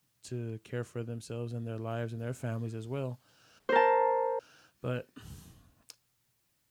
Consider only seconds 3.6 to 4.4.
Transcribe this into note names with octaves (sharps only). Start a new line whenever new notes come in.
A#4 C5 A5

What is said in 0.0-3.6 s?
to care for themselves and their lives and their families as well.